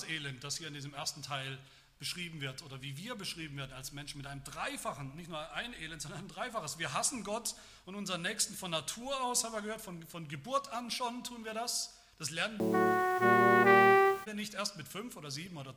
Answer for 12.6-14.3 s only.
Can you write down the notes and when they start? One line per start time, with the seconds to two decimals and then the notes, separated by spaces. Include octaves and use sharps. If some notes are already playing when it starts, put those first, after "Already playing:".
Already playing: A2 F#3
12.73 F#4
13.18 A#2 G3 F#4
13.63 G4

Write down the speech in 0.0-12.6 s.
Elend, das hier in diesem ersten Teil beschrieben wird oder wie wir beschrieben werden als Menschen mit einem dreifachen, nicht nur ein Elend, sondern ein dreifaches. Wir hassen Gott und unseren Nächsten von Natur aus, haben wir gehört, von, von Geburt an schon tun wir das. Das lernen